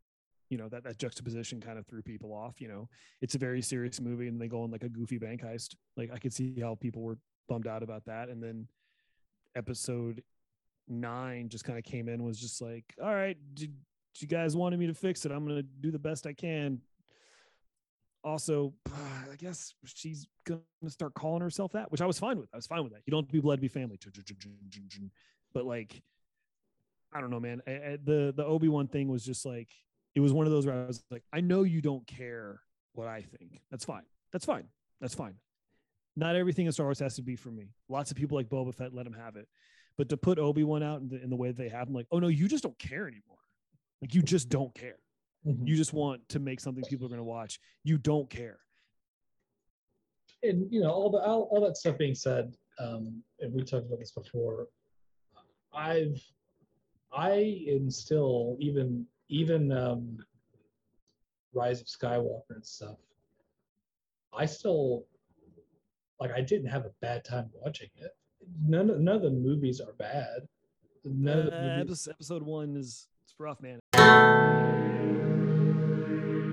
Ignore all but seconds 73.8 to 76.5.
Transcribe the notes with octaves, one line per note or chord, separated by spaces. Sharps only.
B2 D#3 G#3 A3